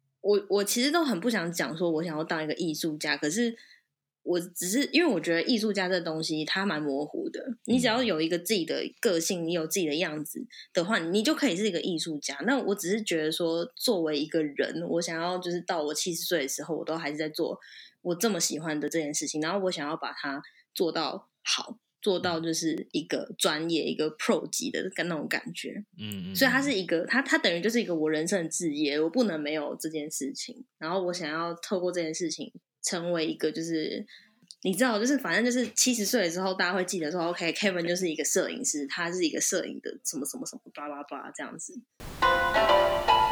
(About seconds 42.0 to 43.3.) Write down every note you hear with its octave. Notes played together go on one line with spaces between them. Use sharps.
B3 C4 F4 B4
G3 A3 C#4
F4 G4 D5 B5
A#4 G#5 A5 B5